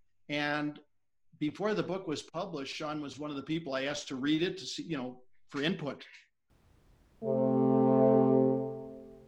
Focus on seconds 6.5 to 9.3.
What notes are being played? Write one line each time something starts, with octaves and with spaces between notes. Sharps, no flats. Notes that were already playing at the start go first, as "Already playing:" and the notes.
C3 A3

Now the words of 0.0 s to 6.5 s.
and before the book was published, Sean was one of the people I asked to read it to see, you know, for input.